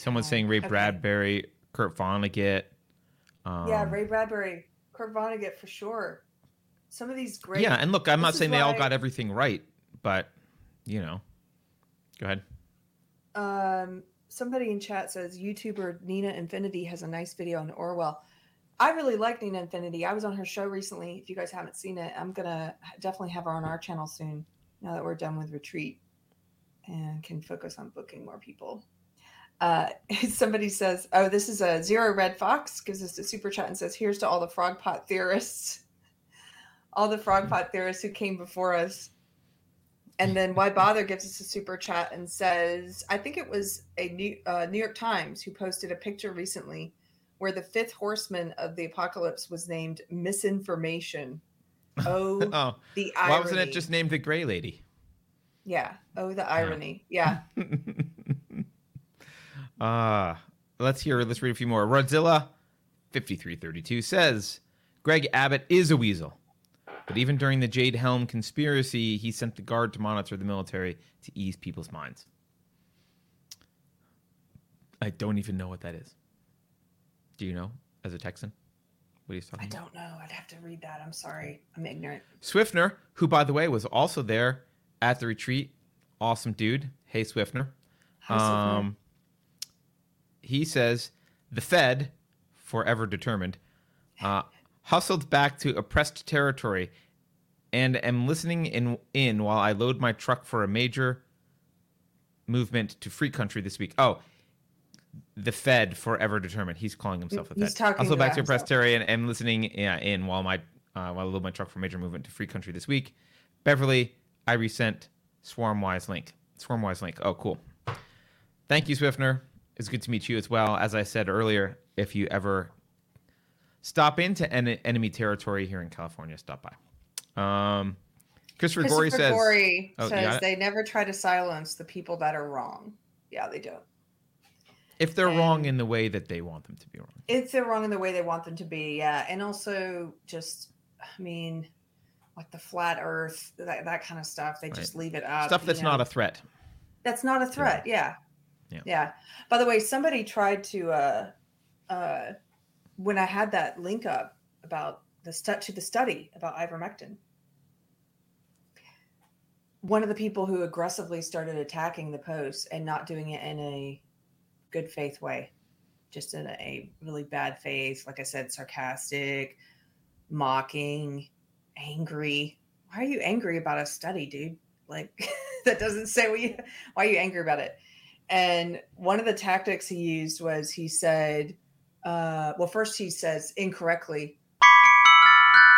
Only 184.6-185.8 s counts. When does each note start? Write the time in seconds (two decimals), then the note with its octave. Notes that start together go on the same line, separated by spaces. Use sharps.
184.62 B5 C#6 D6 G#6 B6 C#7
184.84 C#7 D7
185.05 E6 C#7 F#7
185.22 F6 A6
185.54 F#6 G6 A6